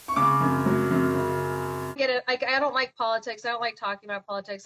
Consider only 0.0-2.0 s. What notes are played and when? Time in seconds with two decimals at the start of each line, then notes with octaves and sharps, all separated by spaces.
0.08 C#6
0.16 C#3 D6
0.41 F#2
0.66 F#3
0.91 F#2
1.14 C#3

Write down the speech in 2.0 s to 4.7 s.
get it. Like, I don't like politics. I don't like talking about politics.